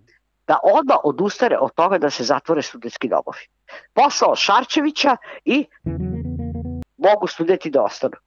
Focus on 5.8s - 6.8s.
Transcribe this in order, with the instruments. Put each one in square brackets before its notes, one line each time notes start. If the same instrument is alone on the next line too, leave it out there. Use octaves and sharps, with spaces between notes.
[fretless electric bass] E2 C#3 E3
F#3
A#3
B3
A#3
A#3
B3